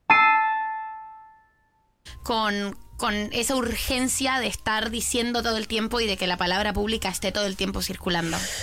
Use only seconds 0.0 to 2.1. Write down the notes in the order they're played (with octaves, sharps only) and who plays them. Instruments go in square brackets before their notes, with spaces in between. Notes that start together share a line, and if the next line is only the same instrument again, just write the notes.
[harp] A5 E6 C7 D#7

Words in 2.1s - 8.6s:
con, con esa urgencia de estar diciendo todo el tiempo y de que la palabra pública esté todo el tiempo circulando?